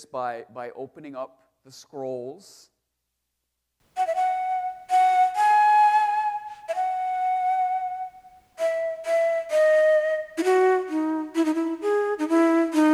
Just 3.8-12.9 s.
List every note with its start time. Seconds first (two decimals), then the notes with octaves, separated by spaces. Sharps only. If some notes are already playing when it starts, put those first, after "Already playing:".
3.97 F#5
4.07 E5
4.16 F#5
4.90 F#5
5.36 G#5
6.69 E5
6.75 F#5
8.59 E5
9.06 E5
9.51 D#5
10.38 E4
10.44 F#4
10.89 D#4
11.35 E4
11.45 D#4
11.55 E4
11.82 G#4
12.19 D#4
12.29 E4
12.74 D#4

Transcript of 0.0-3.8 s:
by, by opening up the scrolls